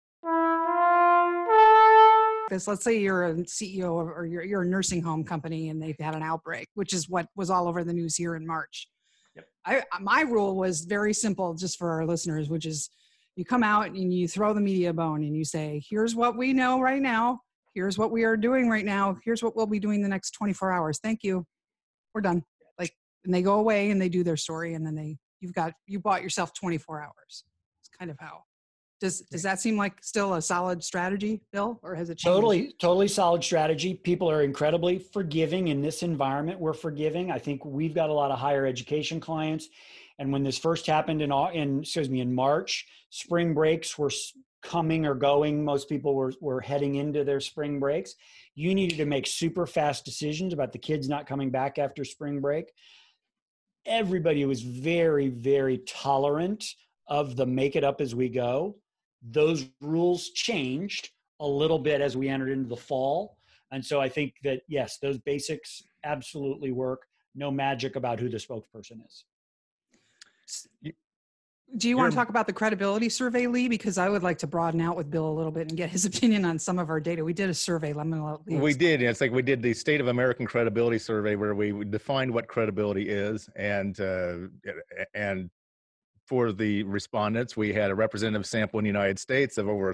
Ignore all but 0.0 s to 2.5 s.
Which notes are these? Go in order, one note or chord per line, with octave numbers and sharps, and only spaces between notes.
E4
F4
A4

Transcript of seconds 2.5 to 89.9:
this. Let's say you're a CEO or you're, you're a nursing home company and they've had an outbreak, which is what was all over the news here in March. Yep. I, my rule was very simple, just for our listeners, which is you come out and you throw the media bone and you say, "Here's what we know right now. Here's what we are doing right now. Here's what we'll be doing the next 24 hours. Thank you. We're done." Like and they go away and they do their story and then they you've got you bought yourself 24 hours it's kind of how does does that seem like still a solid strategy bill or has it changed? totally totally solid strategy. People are incredibly forgiving in this environment. We're forgiving. I think we've got a lot of higher education clients. And when this first happened in in excuse me in march spring breaks were coming or going. Most people were were heading into their spring breaks. You needed to make super fast decisions about the kids not coming back after spring break. Everybody was very, very tolerant of the make it up as we go. Those rules changed a little bit as we entered into the fall. And so I think that, yes, those basics absolutely work. No magic about who the spokesperson is. Do you want to talk about the credibility survey, Lee? Because I would like to broaden out with Bill a little bit and get his opinion on some of our data. We did a survey. Let me let We did. It's like we did the State of American Credibility Survey, where we defined what credibility is, and uh, and for the respondents, we had a representative sample in the United States of over a